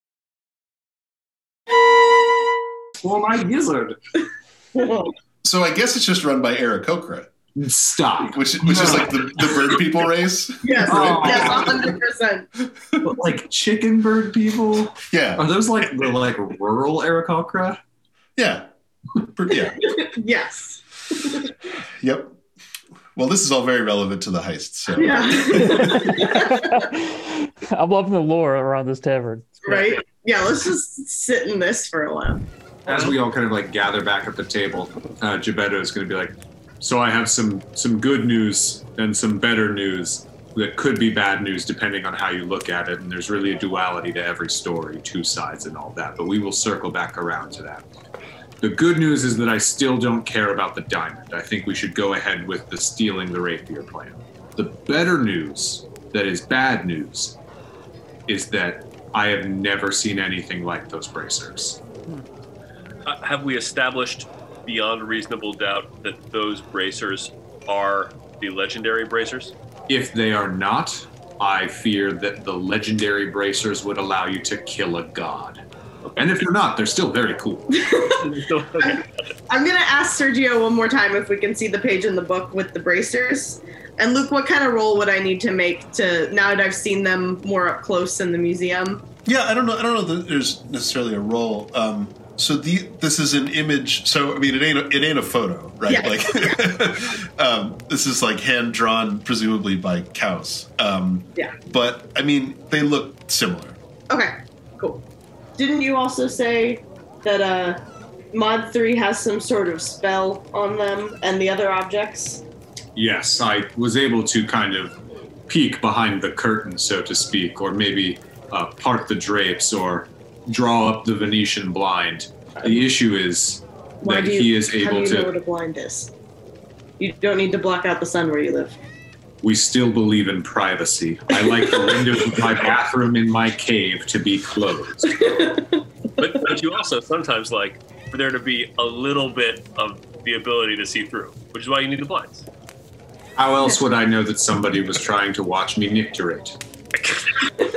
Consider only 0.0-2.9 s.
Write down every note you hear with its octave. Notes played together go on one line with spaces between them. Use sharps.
A#4 B5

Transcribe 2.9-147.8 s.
for my gizzard. So I guess it's just run by Aarakocra, Stop. which which is like the, the bird people race. yes, Oh. yes, hundred percent. But like chicken bird people? Yeah, Are those like the like rural Aarakocra? yeah, yeah. Yes. Yep. Well, this is all very relevant to the heist. So Yeah. I'm loving the lore around this tavern. Right. Yeah. Let's just sit in this for a while. As we all kind of like gather back at the table, uh, Jebeddo is going to be like, "So I have some some good news and some better news that could be bad news depending on how you look at it. And there's really a duality to every story, two sides and all that. But we will circle back around to that. The good news is that I still don't care about the diamond. I think we should go ahead with the stealing the rapier plan. The better news, that is bad news, is that I have never seen anything like those bracers. Uh, have we established beyond reasonable doubt that those bracers are the legendary bracers? If they are not, I fear that the legendary bracers would allow you to kill a god. And if they're not, they're still very cool. I'm gonna ask Sergio one more time if we can see the page in the book with the bracers. And Luke, what kind of role would I need to make to now that I've seen them more up close in the museum? Yeah, I don't know. I don't know that there's necessarily a role. Um, so the this is an image. So I mean, it ain't a, it ain't a photo, right? Yeah. Like um, this is like hand drawn, presumably by cows. Um, Yeah. But I mean, they look similar. Okay, cool. Didn't you also say that uh, Mod 3 has some sort of spell on them and the other objects? Yes, I was able to kind of peek behind the curtain, so to speak, or maybe uh, part the drapes or draw up the Venetian blind. The issue is Why that you, he is how able do you know to. what a blind is? You don't need to block out the sun where you live. We still believe in privacy. I like the windows of my bathroom in my cave to be closed. but, but you also sometimes like for there to be a little bit of the ability to see through, which is why you need the blinds. How else would I know that somebody was trying to watch me nicturate?